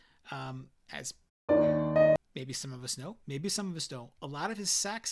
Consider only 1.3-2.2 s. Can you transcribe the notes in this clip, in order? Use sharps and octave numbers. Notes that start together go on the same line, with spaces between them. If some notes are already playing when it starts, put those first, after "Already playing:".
D#2 D#3 D5
D#5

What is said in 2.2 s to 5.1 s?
maybe some of us know, maybe some of us don't, a lot of his sacks